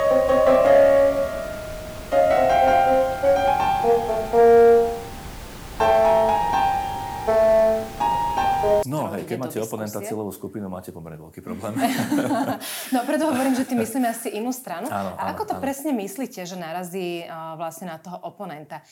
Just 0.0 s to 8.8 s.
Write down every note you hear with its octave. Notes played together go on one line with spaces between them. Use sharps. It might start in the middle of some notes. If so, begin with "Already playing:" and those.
Already playing: C#5 D#5
C4
C4 C#5 D#5
C4 D5 E5
C#4 D#5 F5
C#4 D#5 F5
E5 F#5
C4
F5 G5
C4
F5 G5
C4
C#4 F#5
G5
G#5
G5 A5
A#3
A3
A#3
A3 G5 A5
G#5 A#5
G#5 A#5
G5 A5
A3
G#5 A#5
G5 A5
G#3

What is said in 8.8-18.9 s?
No hej, keď máte oponenta cieľovú skupinu, máte pomerne veľký problém. no preto hovorím, že tým myslíme asi inú stranu. Áno, a ako to áno. presne myslíte, že narazí uh, vlastne na toho oponenta?